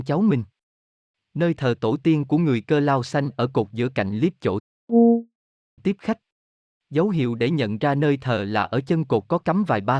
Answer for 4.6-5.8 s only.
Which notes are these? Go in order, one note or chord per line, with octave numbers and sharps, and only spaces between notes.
A#3